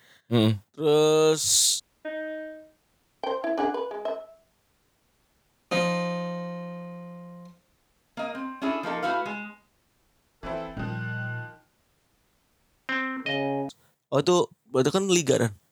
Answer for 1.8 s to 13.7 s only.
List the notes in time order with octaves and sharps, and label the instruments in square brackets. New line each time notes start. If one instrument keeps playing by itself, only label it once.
[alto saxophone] D#4
[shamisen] C5 G5
E4
D4 G#4 F#5
B4
G#3
E5
[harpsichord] F3 D#4
[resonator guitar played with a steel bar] A#3 D#5
C4
C#4 D4 E4 G#4 A4
F3 A#3 D#4 A4
A3 A#3 E4 F#4 B4 F5
G#3
[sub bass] F#1 [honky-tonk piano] E3 C4 E4 [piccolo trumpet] A4
[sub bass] A#2 [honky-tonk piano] D#3 F3 [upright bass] G3 [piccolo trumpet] F#6
[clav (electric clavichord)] C4
[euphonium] C#3 [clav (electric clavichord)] D#5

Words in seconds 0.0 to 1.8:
Hmm. Terus